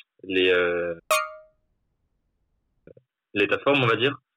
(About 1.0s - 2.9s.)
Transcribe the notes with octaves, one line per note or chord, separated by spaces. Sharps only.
D#5 C#6 D6 F6 C7 C#7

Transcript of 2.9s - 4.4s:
les plateformes, on va dire,